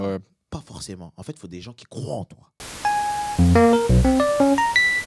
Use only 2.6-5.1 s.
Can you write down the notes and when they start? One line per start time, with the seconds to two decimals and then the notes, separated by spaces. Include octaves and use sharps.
2.85 G#5
3.39 F2
3.55 A#3
3.73 A#4
3.89 B1
4.05 C4
4.20 D5
4.40 C#4
4.58 A#5
4.76 B6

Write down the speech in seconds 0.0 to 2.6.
Ouais, Pas forcément. En fait, il faut des gens qui croient en toi.